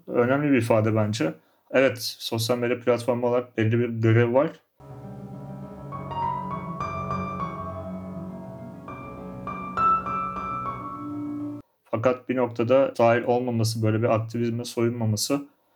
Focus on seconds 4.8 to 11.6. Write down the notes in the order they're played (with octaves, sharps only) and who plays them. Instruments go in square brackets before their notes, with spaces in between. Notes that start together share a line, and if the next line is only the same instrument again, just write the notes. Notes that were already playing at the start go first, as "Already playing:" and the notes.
Already playing: [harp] C#2
B2
G3
G3
C#2
G3
C#2
C#2
[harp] F#1 [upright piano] C#6
[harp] F#2 [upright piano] A#5
[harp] F#1 [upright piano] B5
[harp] F#1
[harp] E3 [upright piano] C#6
[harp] E3
[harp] F#2 [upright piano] D6
[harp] F#1
[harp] F#1 [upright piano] D6
[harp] F#2
[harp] E3 [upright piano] C#6
[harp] F#2
F#1
F#1
F#1
E3
A#3
B2
A#3
C#4
[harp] B2 [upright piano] D6
[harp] B1
B1
B2
[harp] B1 [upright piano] D6
[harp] A#3
[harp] C#4 [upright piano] E6
[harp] B1
[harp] C#4 [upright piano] D6
[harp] B2
[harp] C#4 [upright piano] D6
[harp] B2
[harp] A#2 [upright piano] C#6
[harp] D4
A#2
A#2
A#2
D4